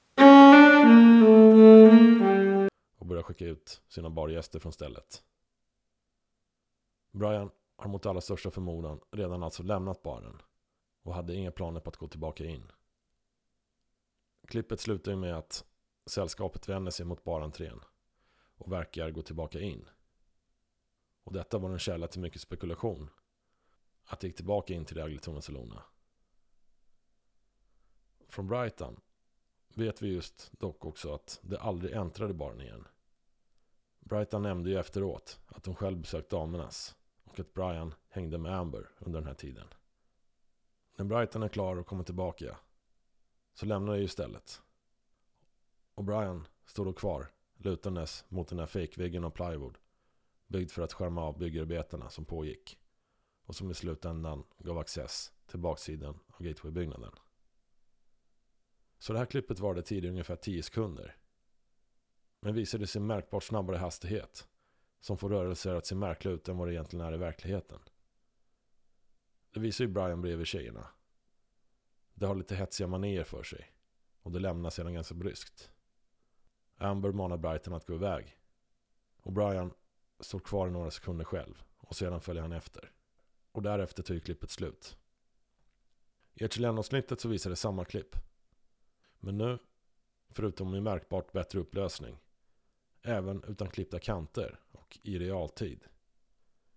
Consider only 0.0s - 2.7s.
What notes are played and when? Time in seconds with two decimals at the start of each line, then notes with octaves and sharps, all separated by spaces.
0.18 C#4
0.52 D4
0.86 A#3
1.21 A3
1.55 A3
1.89 A#3
2.23 G3